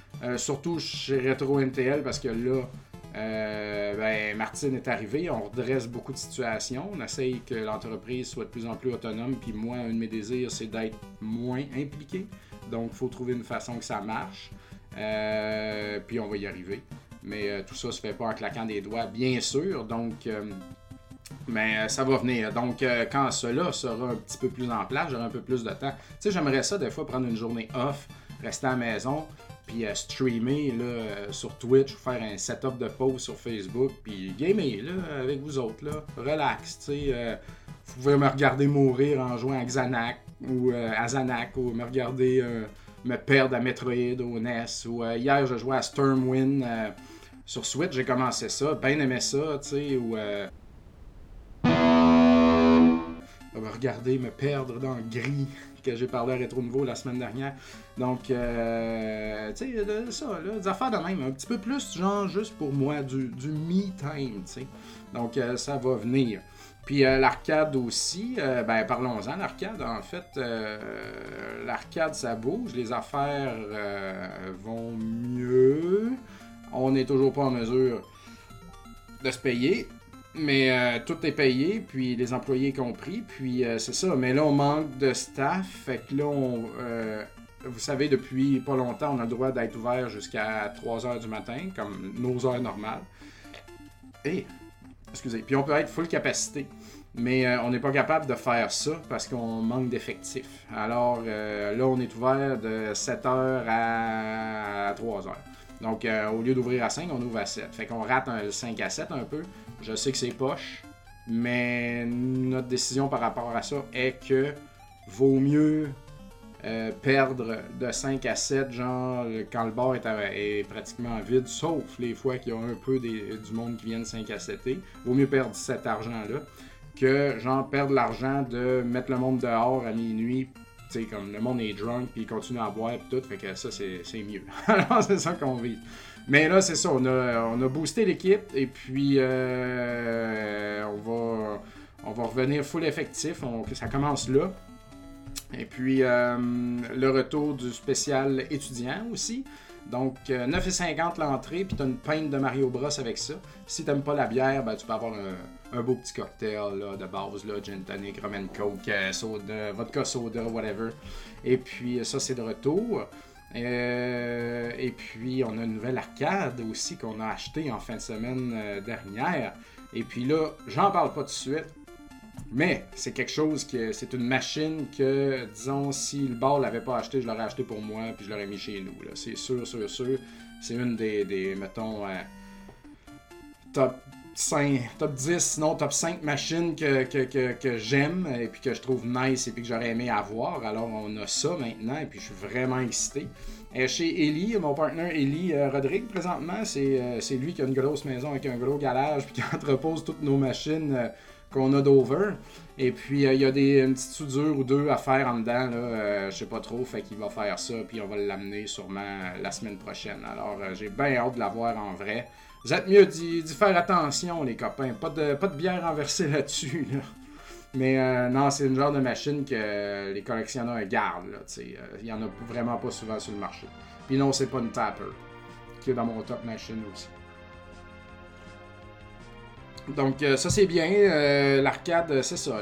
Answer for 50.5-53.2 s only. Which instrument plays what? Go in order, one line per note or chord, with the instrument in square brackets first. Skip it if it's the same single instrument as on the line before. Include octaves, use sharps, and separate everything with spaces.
[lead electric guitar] B3 E4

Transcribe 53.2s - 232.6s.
regarder me perdre dans le gris que j'ai parlé à Retro Nouveau la semaine dernière. Donc, euh, tu sais, ça, là, des affaires de même, un petit peu plus, genre, juste pour moi, du, du me-time, tu sais. Donc, euh, ça va venir. Puis euh, l'arcade aussi, ben parlons-en, l'arcade, en fait, l'arcade ça bouge, les affaires vont mieux, on n'est toujours pas en mesure de se payer, mais euh, tout est payé, puis les employés compris, puis euh, c'est ça. Mais là, on manque de staff, fait que là, euh, vous savez, depuis pas longtemps, on a le droit d'être ouvert jusqu'à 3h du matin, comme nos heures normales. Et, excusez, puis on peut être full capacité. Mais on n'est pas capable de faire ça parce qu'on manque d'effectifs. Alors là, on est ouvert de 7h à 3h. Donc, euh, au lieu d'ouvrir à 5, on ouvre à 7. Fait qu'on rate un 5 à 7 un peu. Je sais que c'est poche, mais notre décision par rapport à ça est que vaut mieux euh, perdre de 5 à 7, genre quand le bar est, pratiquement vide, sauf les fois qu'il y a un peu du monde qui vient de 5 à 7 et vaut mieux perdre cet argent-là que genre perdre l'argent de mettre le monde dehors à minuit sais, comme le monde est drunk, puis il continue à boire, puis tout, fait que ça, c'est mieux. Alors, c'est ça qu'on vit. Mais là, c'est ça, on a, on a boosté l'équipe, et puis euh, on, va, on va revenir full effectif, ça commence là. Et puis, le retour du spécial étudiant aussi. Donc, 9,50 l'entrée, puis tu as une pinte de Mario Bros avec ça. Si t'aimes pas la bière, ben, tu peux avoir un, beau petit cocktail là, de base, là, gin tonic, coke, soda, vodka soda, whatever. Et puis, ça, c'est de retour. Euh, et puis, on a une nouvelle arcade aussi qu'on a acheté en fin de semaine euh, dernière. Et puis là, j'en parle pas tout de suite. Mais c'est quelque chose que c'est une machine que, disons, si le bar l'avait pas acheté, je l'aurais acheté pour moi puis je l'aurais mis chez nous. C'est sûr, sûr, sûr. C'est une des, mettons, euh, top 5, top 10, sinon top 5 machines que, que, que, j'aime et puis que je trouve nice et puis que j'aurais aimé avoir. Alors on a ça maintenant et puis je suis vraiment excité. Et chez Ellie, mon partenaire Ellie euh, Rodrigue présentement, euh, c'est lui qui a une grosse maison avec un gros garage puis qui entrepose toutes nos machines euh, qu'on a d'over. Et puis il y a des une petite soudure ou deux à faire en dedans, là, je sais pas trop, fait qu'il va faire ça puis on va l'amener sûrement la semaine prochaine. Alors j'ai bien hâte de l'avoir en vrai. Vous êtes mieux d'y faire attention, les copains. Pas de, pas de bière renversée là-dessus. Mais euh, non, c'est une genre de machine que les collectionneurs gardent. Il euh, n'y en a vraiment pas souvent sur le marché. Puis non, c'est pas une Tapper, qui est dans mon top machine aussi. Donc euh, ça c'est bien, l'arcade c'est ça.